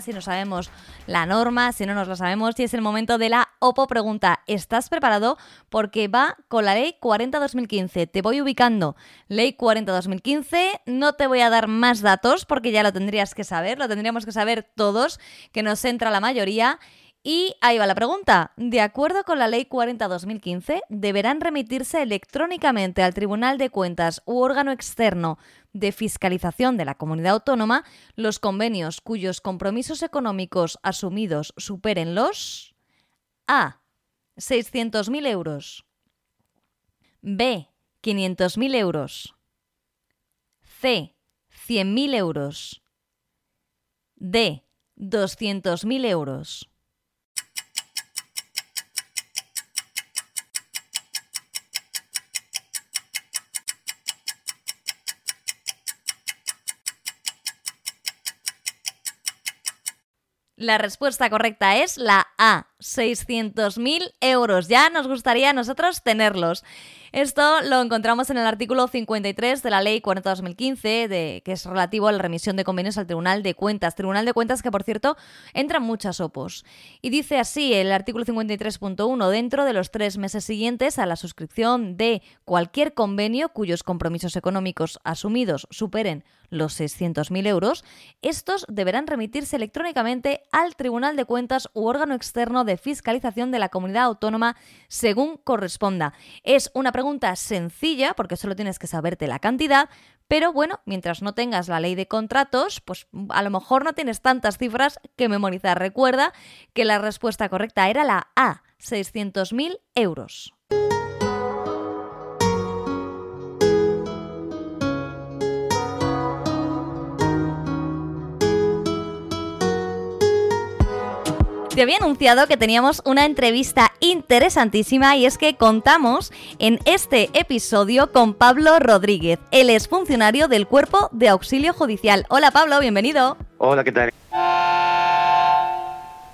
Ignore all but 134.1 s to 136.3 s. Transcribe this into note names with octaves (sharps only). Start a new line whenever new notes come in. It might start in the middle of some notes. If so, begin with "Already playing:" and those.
F4 F#5 A5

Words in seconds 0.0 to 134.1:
si no sabemos la norma, si no nos lo sabemos, y es el momento de la OPO pregunta. ¿Estás preparado? Porque va con la ley 40-2015. Te voy ubicando. Ley 40-2015, no te voy a dar más datos porque ya lo tendrías que saber, lo tendríamos que saber todos, que nos entra la mayoría. Y ahí va la pregunta. De acuerdo con la Ley 40-2015, deberán remitirse electrónicamente al Tribunal de Cuentas u órgano externo de fiscalización de la comunidad autónoma los convenios cuyos compromisos económicos asumidos superen los A. 600.000 euros. B. 500.000 euros. C. 100.000 euros. D. 200.000 euros. La respuesta correcta es la A, 600.000 euros. Ya nos gustaría a nosotros tenerlos. Esto lo encontramos en el artículo 53 de la Ley 40-2015, de, que es relativo a la remisión de convenios al Tribunal de Cuentas. Tribunal de Cuentas que, por cierto, entran muchas opos. Y dice así el artículo 53.1, dentro de los tres meses siguientes a la suscripción de cualquier convenio cuyos compromisos económicos asumidos superen los 600.000 euros, estos deberán remitirse electrónicamente al Tribunal de Cuentas u órgano externo de fiscalización de la comunidad autónoma según corresponda. Es una pregunta sencilla porque solo tienes que saberte la cantidad, pero bueno, mientras no tengas la ley de contratos, pues a lo mejor no tienes tantas cifras que memorizar. Recuerda que la respuesta correcta era la A, 600.000 euros. Te había anunciado que teníamos una entrevista interesantísima y es que contamos en este episodio con Pablo Rodríguez. Él es funcionario del Cuerpo de Auxilio Judicial. Hola Pablo, bienvenido. Hola, ¿qué tal?